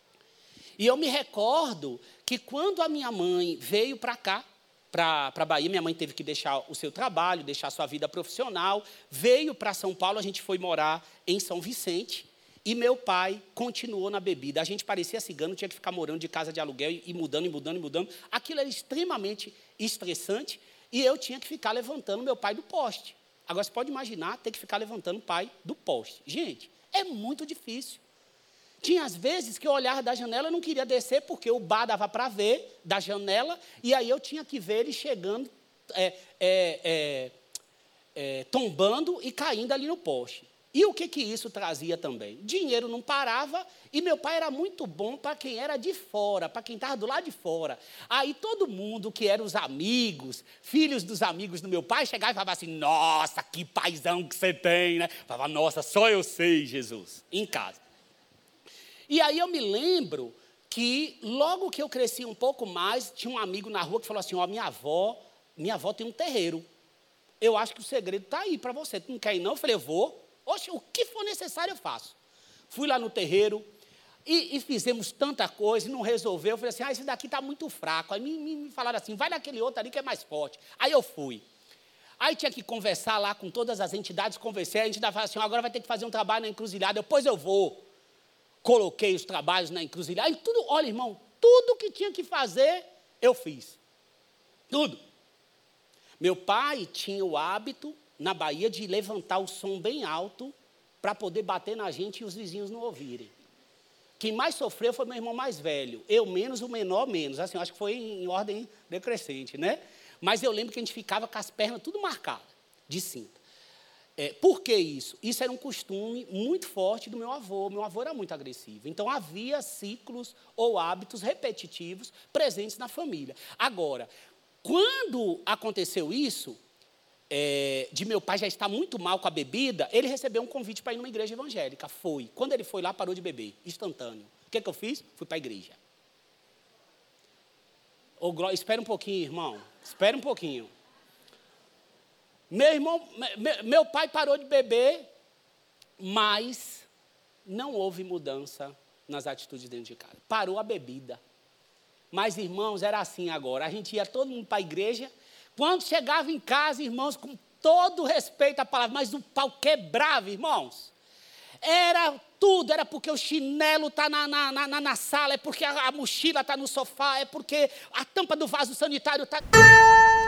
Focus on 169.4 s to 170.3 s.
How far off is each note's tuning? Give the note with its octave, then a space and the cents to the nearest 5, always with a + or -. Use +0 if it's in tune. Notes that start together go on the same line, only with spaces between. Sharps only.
A4 +25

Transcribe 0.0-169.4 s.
E eu me recordo que quando a minha mãe veio para cá, para a Bahia. Minha mãe teve que deixar o seu trabalho, deixar a sua vida profissional. Veio para São Paulo, a gente foi morar em São Vicente. E meu pai continuou na bebida. A gente parecia cigano, tinha que ficar morando de casa de aluguel e mudando, e mudando, e mudando. Aquilo era extremamente estressante. E eu tinha que ficar levantando meu pai do poste. Agora, você pode imaginar ter que ficar levantando o pai do poste. Gente, é muito difícil. Tinha às vezes que eu olhava da janela e não queria descer, porque o bar dava para ver da janela, e aí eu tinha que ver ele chegando, é, é, é, é, tombando e caindo ali no poste. E o que, que isso trazia também? Dinheiro não parava e meu pai era muito bom para quem era de fora, para quem estava do lado de fora. Aí todo mundo que eram os amigos, filhos dos amigos do meu pai, chegava e falava assim: Nossa, que paizão que você tem, né? Falava, Nossa, só eu sei, Jesus, em casa. E aí eu me lembro que logo que eu cresci um pouco mais, tinha um amigo na rua que falou assim: Ó, oh, minha avó, minha avó tem um terreiro. Eu acho que o segredo está aí para você. Tu não quer ir, não? Eu falei, eu vou. Oxe, o que for necessário eu faço. Fui lá no terreiro e, e fizemos tanta coisa e não resolveu. Eu falei assim: ah, esse daqui está muito fraco. Aí me, me, me falaram assim: vai naquele outro ali que é mais forte. Aí eu fui. Aí tinha que conversar lá com todas as entidades, conversei. A gente ainda assim: agora vai ter que fazer um trabalho na encruzilhada. Depois eu vou coloquei os trabalhos na encruzilhada, e tudo, olha, irmão, tudo que tinha que fazer, eu fiz. Tudo. Meu pai tinha o hábito, na Bahia, de levantar o som bem alto para poder bater na gente e os vizinhos não ouvirem. Quem mais sofreu foi meu irmão mais velho. Eu menos, o menor menos. Assim, acho que foi em ordem decrescente, né? Mas eu lembro que a gente ficava com as pernas tudo marcadas, de cinta. É, por que isso? Isso era um costume muito forte do meu avô. Meu avô era muito agressivo. Então havia ciclos ou hábitos repetitivos presentes na família. Agora, quando aconteceu isso, é, de meu pai já estar muito mal com a bebida, ele recebeu um convite para ir numa igreja evangélica. Foi. Quando ele foi lá, parou de beber, instantâneo. O que, é que eu fiz? Fui para a igreja. Oh, espera um pouquinho, irmão. Espera um pouquinho. Meu irmão, meu pai parou de beber, mas não houve mudança nas atitudes dentro de casa. Parou a bebida. Mas, irmãos, era assim agora. A gente ia todo mundo para a igreja. Quando chegava em casa, irmãos, com todo respeito à palavra, mas o pau quebrava, irmãos. Era tudo, era porque o chinelo está na, na, na, na, sala, é porque a, a mochila está no sofá, é porque a tampa do vaso sanitário está.